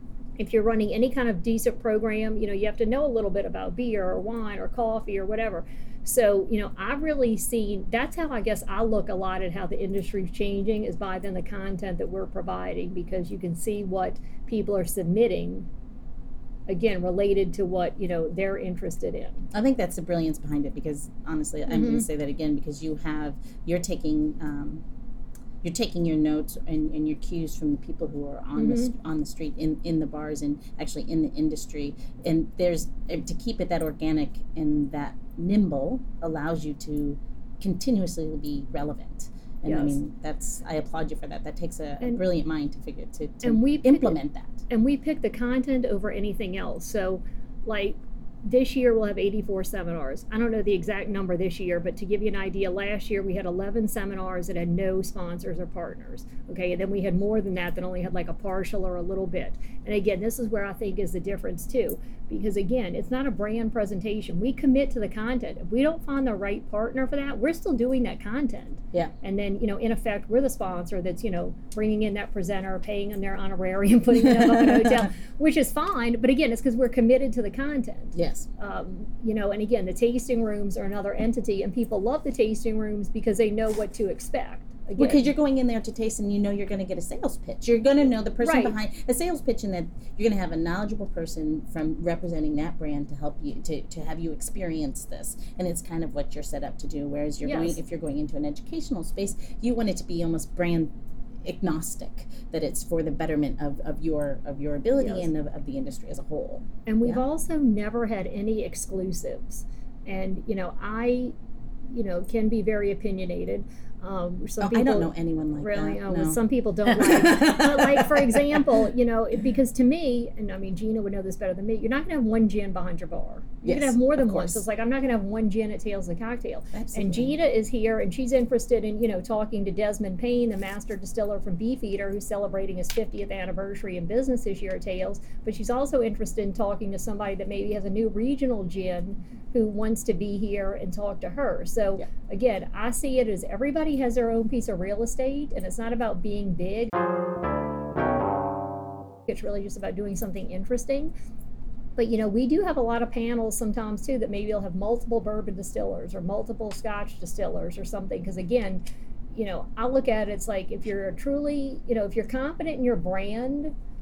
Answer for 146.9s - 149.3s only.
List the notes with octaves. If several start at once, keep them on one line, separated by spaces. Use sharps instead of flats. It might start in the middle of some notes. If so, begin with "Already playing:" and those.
F3 F#3 F4 G#4 C5
D2 E4 D5 E5
B1 D#3 F#3 C#4 C#5 G5
G2 C#3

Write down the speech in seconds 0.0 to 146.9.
if you're running any kind of decent program you know you have to know a little bit about beer or wine or coffee or whatever so you know i've really seen that's how i guess i look a lot at how the industry's changing is by then the content that we're providing because you can see what people are submitting again related to what you know they're interested in. I think that's the brilliance behind it because honestly, I'm going to say that again because you have you're taking um, you're taking your notes and, and your cues from the people who are on the on the street in, in the bars and actually in the industry. And there's eh, to keep it that organic and that nimble allows you to continuously be relevant And I mean, that's I applaud you for that. That takes a, And- brilliant mind to figure to, to And we pick- implement that. and we pick the content over anything else. So, like this year, we'll have 84 seminars. I don't know the exact number this year, but to give you an idea, last year we had 11 seminars that had no sponsors or partners. Okay, and then we had more than that that only had like a partial or a little bit. And again, this is where I think is the difference too, because again, it's not a brand presentation. We commit to the content. If we don't find the right partner for that, we're still doing that content. Yeah. And then, you know, in effect, we're the sponsor that's, you know, bringing in that presenter, paying them their honorarium, putting them up in a hotel, which is fine. But again, it's because we're committed to the content. Yes. Um, you know, and again, the tasting rooms are another entity, and people love the tasting rooms because they know what to expect. Again, Because you're going in there to taste and you know you're going to get a sales pitch. You're going to know the person Right. behind a sales pitch and that you're going to have a knowledgeable person from representing that brand to help you to, to have you experience this. And it's kind of what you're set up to do. Whereas you're Yes. going if you're going into an educational space, you want it to be almost brand agnostic that it's for the betterment of, of your of your ability Yes. and of, of the industry as a whole And we've Yeah. also never had any exclusives. And, you know, I, you know, can be very opinionated. Um, some Oh, people, I don't know anyone like really, that oh, no. some people don't like. but like for example, you know, because to me, and I mean Gina would know this better than me. You're not going to have one gin behind your bar. You're going Yes, to have more than one. So it's like I'm not going to have one gin at Tales of the Cocktail. Absolutely. And Gina is here, and she's interested in you know talking to Desmond Payne, the master distiller from Beefeater, who's celebrating his 50th anniversary in business this year at Tales. But she's also interested in talking to somebody that maybe has a new regional gin who wants to be here and talk to her. So Yeah. again, I see it as everybody has their own piece of real estate, and it's not about being big.